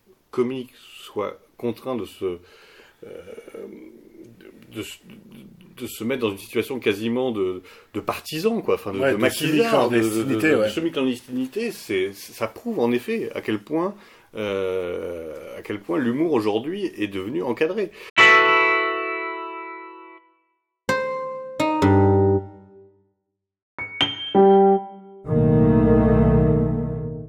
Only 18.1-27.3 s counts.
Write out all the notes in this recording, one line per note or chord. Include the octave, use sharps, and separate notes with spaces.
E4 F#4 A4 B4
C5
D#4
G2
C#7
G7
G3
B1 A2 D#3 A3 A#3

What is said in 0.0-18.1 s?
comique, soit contraint de se, de, de, se mettre dans une situation quasiment de, de partisan, quoi, enfin de, ouais, de de, semi-clandestinité, ça prouve en effet à quel point euh, à quel point l'humour aujourd'hui est devenu encadré.